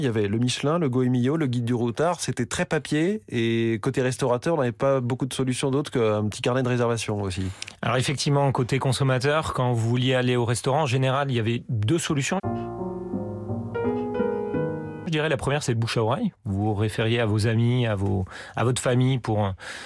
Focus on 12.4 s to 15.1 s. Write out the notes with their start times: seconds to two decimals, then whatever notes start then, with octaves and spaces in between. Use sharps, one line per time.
12.43 A#1 F4
12.78 F#3
13.13 G#2
13.49 A#1
13.75 A#4
13.84 B3 G#4
14.14 B4
14.19 G#3 A#4
14.54 D#3 B4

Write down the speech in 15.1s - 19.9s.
Je dirais la première, c'est bouche à oreille. Vous vous référiez à vos amis, à vos, à votre famille pour